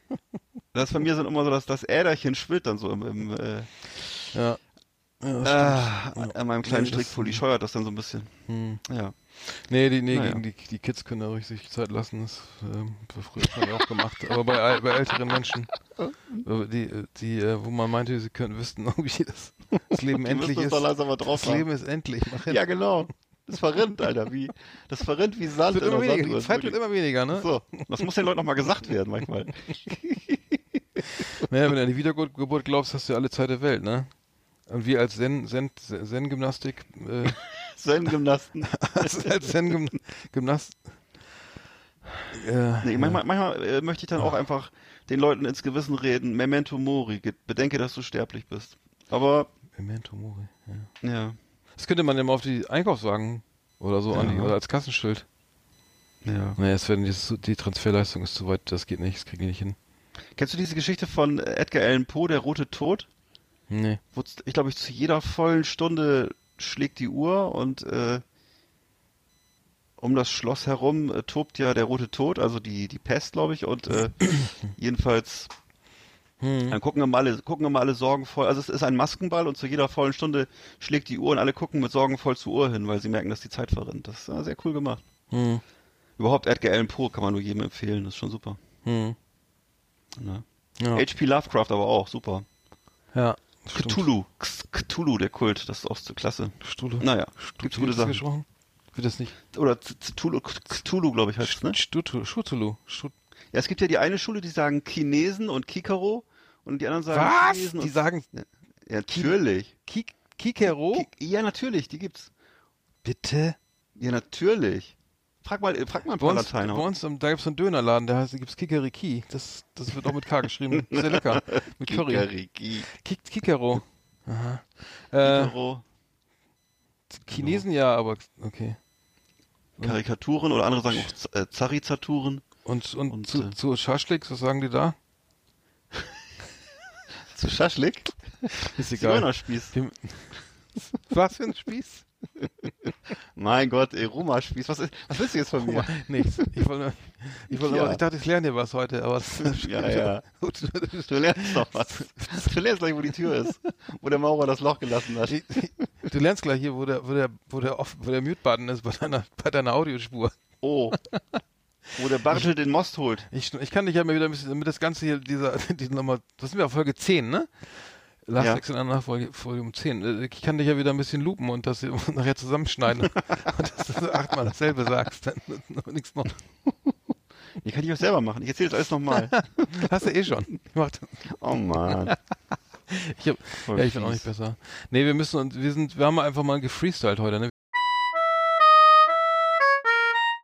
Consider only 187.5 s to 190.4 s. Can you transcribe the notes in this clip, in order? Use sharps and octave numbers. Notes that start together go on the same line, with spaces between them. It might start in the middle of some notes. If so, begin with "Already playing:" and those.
B5
E5
D#5
E5
C#5
A#4
A#5